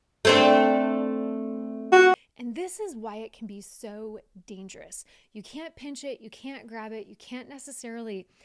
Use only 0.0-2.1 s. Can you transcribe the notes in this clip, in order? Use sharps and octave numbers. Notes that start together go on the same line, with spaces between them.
A3 C4 D4
F#4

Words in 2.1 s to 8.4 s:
And this is why it can be so dangerous. You can't pinch it, you can't grab it, you can't necessarily